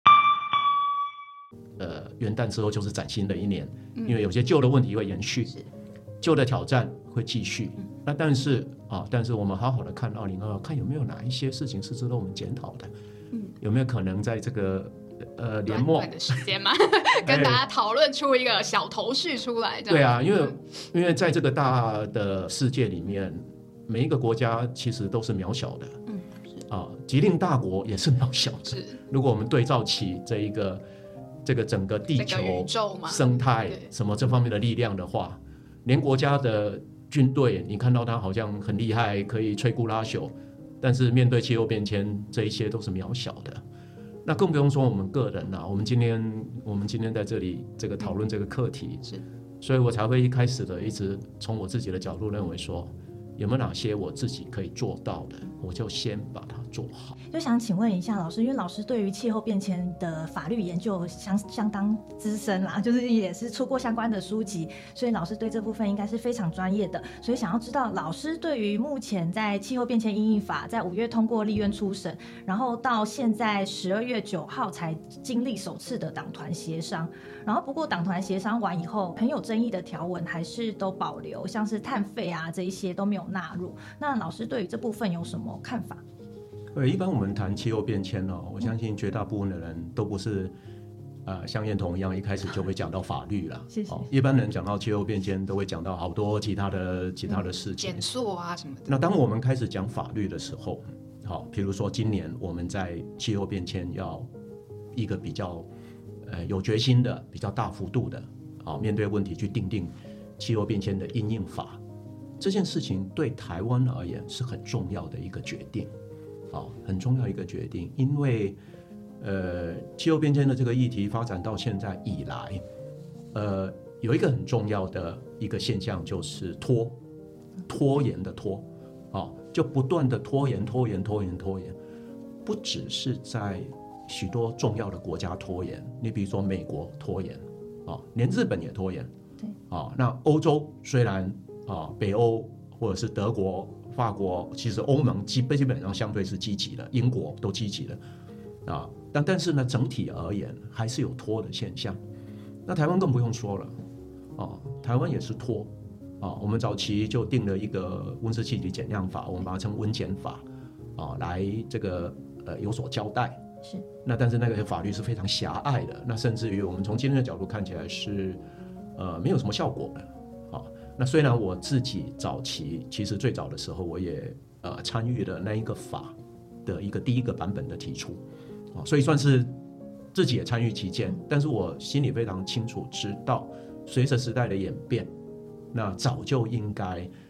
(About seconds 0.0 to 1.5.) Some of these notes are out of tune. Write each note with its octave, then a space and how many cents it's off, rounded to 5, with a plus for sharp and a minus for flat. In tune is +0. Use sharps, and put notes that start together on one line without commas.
D6 -5
D6 -45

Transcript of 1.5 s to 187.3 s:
呃元旦之后就是崭新的一年，因为有些旧的问题会延续，旧的挑战会继续。那但是啊，但是我们好好的看二零二二，看有没有哪一些事情是值得我们检讨的，嗯，有没有可能在这个呃年末的时间嘛，跟大家讨论出一个小头绪出来？对啊，因为因为在这个大的世界里面，每一个国家其实都是渺小的，嗯，啊，吉令大国也是渺小的。是，如果我们对照起这一个这个整个地球生态什么这方面的力量的话，连国家的。军队，你看到他好像很厉害，可以摧枯拉朽，但是面对气候变迁，这一些都是渺小的。那更不用说我们个人了。我们今天，我们今天在这里这个讨论这个课题，是，所以我才会一开始的一直从我自己的角度认为说。有没有哪些我自己可以做到的，我就先把它做好。就想请问一下老师，因为老师对于气候变迁的法律研究相相当资深啦，就是也是出过相关的书籍，所以老师对这部分应该是非常专业的。所以想要知道老师对于目前在气候变迁应应法在五月通过立院初审，然后到现在十二月九号才经历首次的党团协商，然后不过党团协商完以后，很有争议的条文还是都保留，像是碳费啊这一些都没有。纳入那老师对于这部分有什么看法？呃，一般我们谈气候变迁哦，我相信绝大部分的人都不是呃像燕彤一样一开始就会讲到法律了。谢谢。一般人讲到气候变迁都会讲到好多其他的其他的事情，减速啊什么的。那当我们开始讲法律的时候，好，比如说今年我们在气候变迁要一个比较呃有决心的、比较大幅度的啊面对问题去定定气候变迁的应应法。这件事情对台湾而言是很重要的一个决定，啊，很重要一个决定，因为，呃，气候变迁的这个议题发展到现在以来，呃，有一个很重要的一个现象就是拖，拖延的拖，啊，就不断的拖延，拖延，拖延，拖延，不只是在许多重要的国家拖延，你比如说美国拖延，啊，连日本也拖延，对，啊，那欧洲虽然。啊，北欧或者是德国、法国，其实欧盟基基本上相对是积极的，英国都积极的啊。但但是呢，整体而言还是有拖的现象。那台湾更不用说了啊，台湾也是拖啊。我们早期就定了一个温室气体减量法，我们把它称温减法啊，来这个呃有所交代。是。那但是那个法律是非常狭隘的，那甚至于我们从今天的角度看起来是呃没有什么效果的。那虽然我自己早期其实最早的时候，我也呃参与了那一个法的一个第一个版本的提出，啊，所以算是自己也参与其间。但是我心里非常清楚，知道随着时代的演变，那早就应该